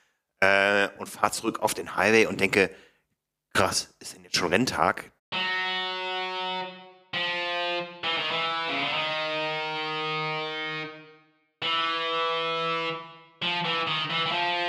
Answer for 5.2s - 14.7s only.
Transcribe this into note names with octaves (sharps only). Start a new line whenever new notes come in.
F#3
F3
E3
D#3
E3
C#3
D3
D#3
E3
F3
E3
D#3
E3
E3
F3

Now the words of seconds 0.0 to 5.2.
äh, und fahre zurück auf den Highway und denke, krass, ist denn jetzt schon Renntag?